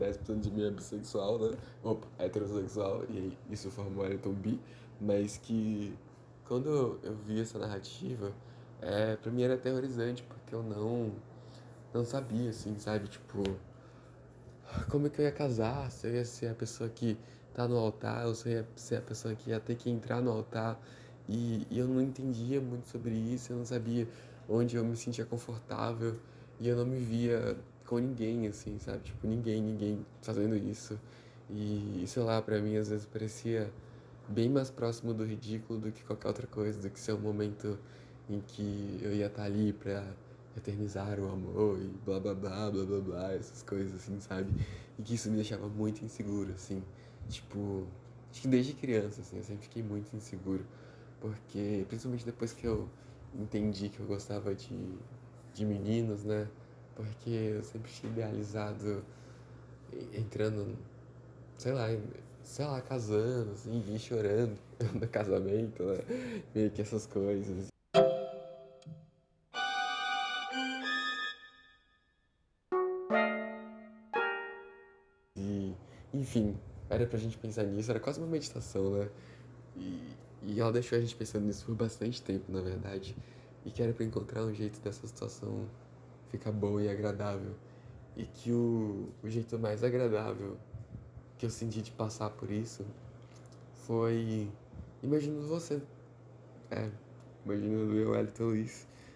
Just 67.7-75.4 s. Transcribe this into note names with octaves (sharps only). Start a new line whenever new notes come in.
E4 F4 G4 C5 E5 F5
F#5 G5 D6 D#6 F#6
C4 F#6 G6 D7
D#6 G#6 A6
F#4
A3 D5 D#5 F5
G4 A#4 G#5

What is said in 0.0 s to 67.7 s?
10% de mim é bissexual, né? Opa, heterossexual, e isso forma o Wellington bi, mas que quando eu vi essa narrativa, é, pra mim era aterrorizante, porque eu não, não sabia, assim, sabe? Tipo, como é que eu ia casar? Se eu ia ser a pessoa que tá no altar, ou se eu ia ser a pessoa que ia ter que entrar no altar. E, e eu não entendia muito sobre isso, eu não sabia onde eu me sentia confortável. E eu não me via com ninguém, assim, sabe? Tipo, ninguém, ninguém fazendo isso. E, sei lá, pra mim às vezes parecia bem mais próximo do ridículo do que qualquer outra coisa, do que ser um momento em que eu ia estar ali pra eternizar o amor e blá blá blá blá blá blá, essas coisas assim, sabe? E que isso me deixava muito inseguro, assim. Tipo, acho que desde criança, assim, eu sempre fiquei muito inseguro. Porque, principalmente depois que eu entendi que eu gostava de, de meninos, né? Porque eu sempre tinha idealizado entrando, sei lá, sei lá, casando, assim, e chorando no casamento, né? Meio que essas coisas.